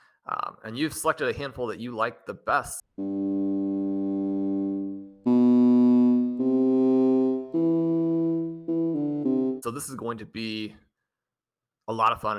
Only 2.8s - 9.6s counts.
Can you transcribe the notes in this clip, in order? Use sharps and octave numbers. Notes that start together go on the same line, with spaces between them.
G2
B2
C3
E3
E3
D3
C3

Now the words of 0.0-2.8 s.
Um, and you've selected a handful that you like the best.